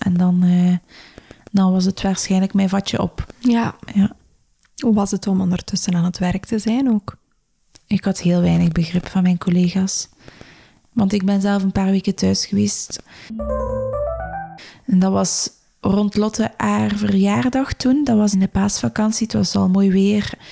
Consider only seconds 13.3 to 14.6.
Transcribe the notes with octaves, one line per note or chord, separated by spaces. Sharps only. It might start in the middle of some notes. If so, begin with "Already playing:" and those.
Already playing: A3
B1 D5
C5
B4
A2 C5
B1 D5
E5
E3 F#5
G5